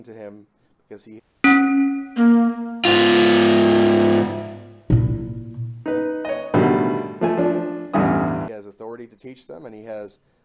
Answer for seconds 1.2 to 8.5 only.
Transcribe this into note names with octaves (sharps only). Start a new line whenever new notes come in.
C#4
A#3
G#2 F4
A#2 E4
D#4 B4
C#5 D#5
B2 D3 D#3 G3 A3
F3 A3 G#5
F3 D4
A1 E2 G2 D3 G3 D#6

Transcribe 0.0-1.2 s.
to him because he